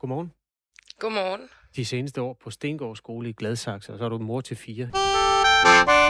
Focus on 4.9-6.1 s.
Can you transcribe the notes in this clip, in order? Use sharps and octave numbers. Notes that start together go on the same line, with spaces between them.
G4
A4
G5
F3 C4 A4 C5 D6
D4 D5 F#5 C6